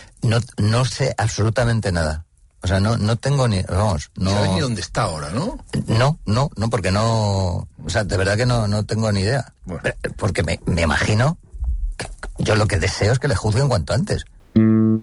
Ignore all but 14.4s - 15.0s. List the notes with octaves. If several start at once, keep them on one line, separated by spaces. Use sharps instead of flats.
A2